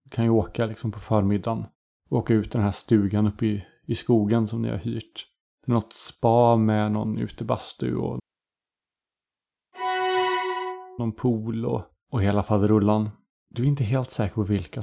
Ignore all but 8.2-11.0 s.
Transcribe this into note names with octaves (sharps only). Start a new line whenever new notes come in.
F#4 B5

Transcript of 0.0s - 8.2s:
kan ju åka liksom på förmiddagen. Åka ut den här stugan uppe i, i skogen som ni har hyrt. Något spa med någon utebastu och